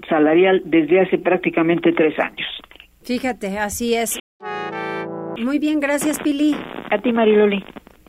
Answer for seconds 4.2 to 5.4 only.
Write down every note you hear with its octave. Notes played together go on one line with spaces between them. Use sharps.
A2 E3 G3 F#4 G#4
G4 A4